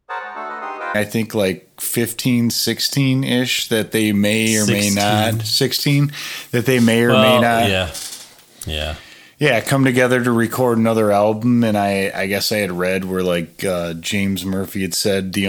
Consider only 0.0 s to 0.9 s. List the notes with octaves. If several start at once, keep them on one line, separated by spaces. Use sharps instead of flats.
G#4 A#4 C5 C#5 F#5 A5
G#3
A3 D4 F#4 A4
B4 D#5
D#4 G4 G#4 C6 D#6
F4 B4 C5 D#5 F5 G5